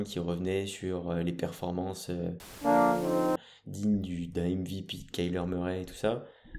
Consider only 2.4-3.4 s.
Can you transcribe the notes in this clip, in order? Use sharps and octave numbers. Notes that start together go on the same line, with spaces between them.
D3 F3 A#3 D4
C4 D#4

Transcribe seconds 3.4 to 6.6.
dignes du d'un MVP de Kyler Murray et tout ça